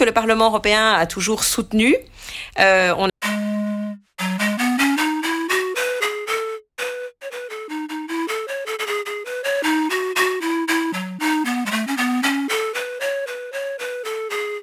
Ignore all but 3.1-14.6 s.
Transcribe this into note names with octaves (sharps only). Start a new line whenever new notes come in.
G#3
F#3
G#3
B3
C#4
D#4
E4
F#4
B4
G#4
A4
B4
C#5
B4
A4
D#4
D#4
E4
A4
C#5
A4
A4
G#4
G#4
B4
C#5
D#4
F#4
F#4
E4
E4
F#3
D#4
B3
G#3
A3
C#4
B3
C#4
A4
B4
C#5
B4
C#5
B4
A4
G#4